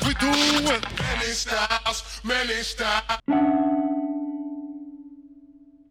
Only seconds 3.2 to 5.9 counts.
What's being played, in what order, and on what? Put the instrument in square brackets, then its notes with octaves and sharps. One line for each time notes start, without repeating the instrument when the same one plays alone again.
[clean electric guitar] C#4 D4 E5 F#5